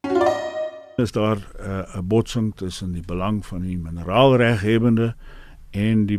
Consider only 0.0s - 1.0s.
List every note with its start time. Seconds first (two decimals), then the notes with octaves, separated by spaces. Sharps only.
0.04 C#4
0.10 F#4
0.15 F4
0.21 D5
0.26 D#5